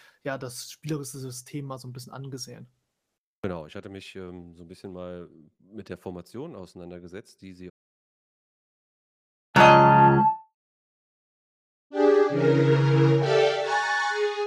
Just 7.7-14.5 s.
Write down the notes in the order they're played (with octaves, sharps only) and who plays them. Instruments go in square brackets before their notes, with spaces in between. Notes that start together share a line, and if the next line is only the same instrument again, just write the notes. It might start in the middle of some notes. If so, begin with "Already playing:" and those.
[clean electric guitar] C#2 F3 C#4 [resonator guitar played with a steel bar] F#3 D#5 [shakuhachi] A5
[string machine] D4 G4 G#4
C#3 E3 A#4
G4 A4 D5 E5 F5 G5
G#5 A#5 C#6 F#6 A6
G#4